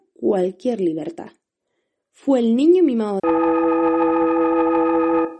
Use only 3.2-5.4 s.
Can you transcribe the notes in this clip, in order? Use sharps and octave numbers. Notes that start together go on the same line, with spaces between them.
E4 B4 G#5 A5 D#6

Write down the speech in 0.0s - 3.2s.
cualquier libertad. Fue el niño mimado